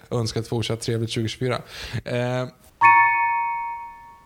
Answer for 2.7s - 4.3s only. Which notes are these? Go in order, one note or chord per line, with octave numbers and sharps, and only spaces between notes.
A#5 C#6 A6 C#7 D#7